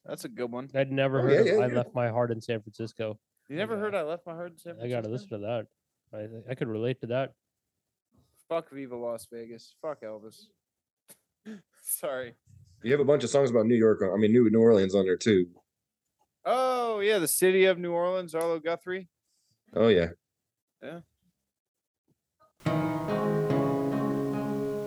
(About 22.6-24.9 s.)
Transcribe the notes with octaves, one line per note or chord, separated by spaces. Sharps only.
D#3 E3
G#3 C4 F#4
C#3 E3
G#3 C4 F#4
G#3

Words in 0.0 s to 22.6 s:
That's a good one. I'd never Oh, heard yeah, of yeah, I yeah. left my heart in San Francisco. You never Yeah. heard I left my heart in San Francisco. I gotta listen to that. I I could relate to that. Fuck Viva Las Vegas. Fuck Elvis. Sorry. You have a bunch of songs about New York. I mean, New New Orleans on there too. Oh yeah, the city of New Orleans, Arlo Guthrie. Oh yeah. yeah.